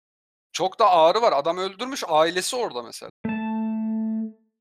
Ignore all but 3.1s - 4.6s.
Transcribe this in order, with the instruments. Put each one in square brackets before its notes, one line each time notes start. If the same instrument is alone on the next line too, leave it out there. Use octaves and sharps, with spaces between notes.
[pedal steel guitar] A3 A5